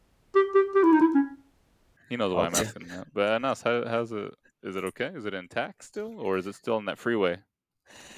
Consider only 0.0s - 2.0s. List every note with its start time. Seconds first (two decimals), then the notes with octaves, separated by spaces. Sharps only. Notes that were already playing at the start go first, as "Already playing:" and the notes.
0.36 G4
0.55 G4
0.75 G4
0.83 E4
0.92 D#4
1.01 E4
1.15 C#4